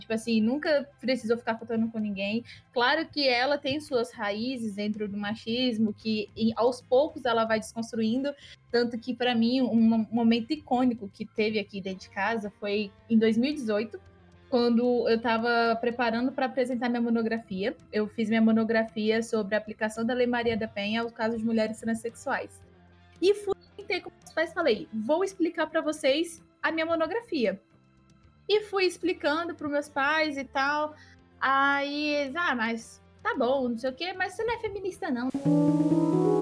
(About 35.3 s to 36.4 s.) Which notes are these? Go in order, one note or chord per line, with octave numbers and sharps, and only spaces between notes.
C#4
E3 D4
E3 D#4
D#4
E3 E4
E3 F#4
G#4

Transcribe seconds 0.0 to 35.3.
Tipo assim, nunca precisou ficar contando com ninguém. Claro que ela tem suas raízes dentro do machismo, que aos poucos ela vai desconstruindo, tanto que para mim um momento icônico que teve aqui dentro de casa foi em 2018 quando eu estava preparando para apresentar minha monografia. Eu fiz minha monografia sobre a aplicação da Lei Maria da Penha aos casos de mulheres transexuais. E fui ter com meus pais falei: vou explicar para vocês a minha monografia. E fui explicando para meus pais e tal. Aí, ah, mas tá bom, não sei o quê, mas você não é feminista, não,